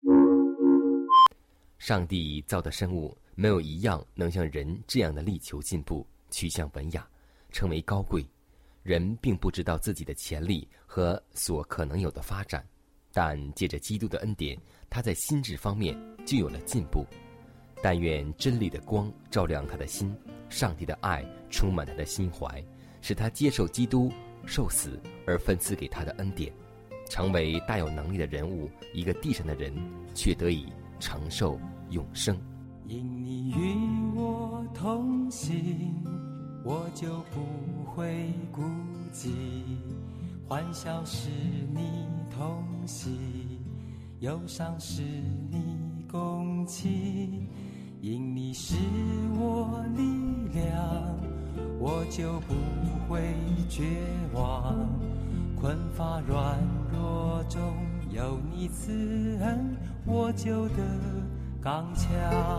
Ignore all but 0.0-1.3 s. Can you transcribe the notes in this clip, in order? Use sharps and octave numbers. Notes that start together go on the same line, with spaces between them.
C#4 F4 A#4
C#4 F4 A#4
C6